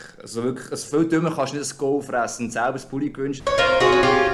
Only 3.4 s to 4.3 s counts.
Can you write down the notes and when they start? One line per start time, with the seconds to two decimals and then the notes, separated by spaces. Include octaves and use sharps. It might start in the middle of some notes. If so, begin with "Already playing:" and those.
3.47 C#5
3.58 F4 A#4 C5
3.80 F#4 G#4
3.92 C#4
4.03 F4 G4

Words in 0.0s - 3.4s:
also wirklich, also viel dümmer kannst du nicht das Goal fressen selber das Bulli gewünscht